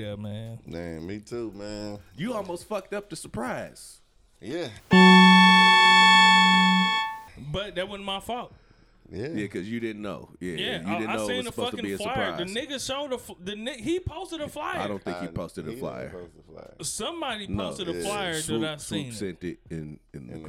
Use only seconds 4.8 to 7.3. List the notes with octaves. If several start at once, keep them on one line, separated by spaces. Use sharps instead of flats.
F#3 A5 C#6